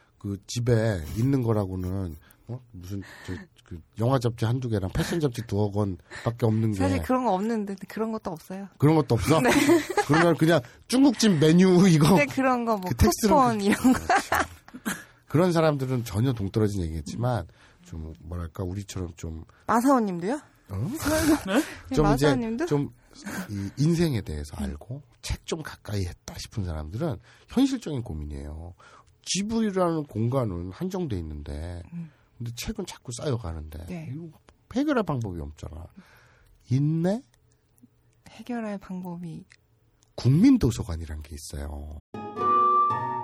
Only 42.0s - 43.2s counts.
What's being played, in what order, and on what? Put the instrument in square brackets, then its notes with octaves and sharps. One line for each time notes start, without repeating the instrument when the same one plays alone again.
[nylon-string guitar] G#4
[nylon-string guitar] B3 F#4 B4 [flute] D6
[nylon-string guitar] B2 A5 [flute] A#5